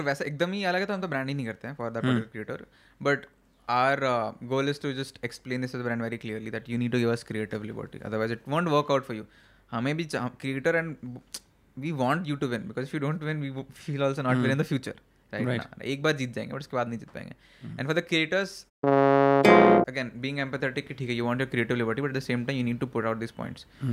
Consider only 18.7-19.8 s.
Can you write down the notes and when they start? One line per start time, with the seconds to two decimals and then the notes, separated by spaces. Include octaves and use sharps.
18.84 C#3
19.45 B1 F3 G#3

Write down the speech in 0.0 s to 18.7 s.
वैसा एकदम ही अलग है तो हम तो ब्रांड ही नहीं करते हैं for that particular creator but our uh, goal is to just explain this as a brand very clearly that you need to give us creative liberty. Otherwise it won't work out for you. हमें भी creator and we want you to win because if you don't win we feel also not win in the future right एक बार जीत जाएँगे but उसके बाद नहीं जीत पाएँगे। And for the creators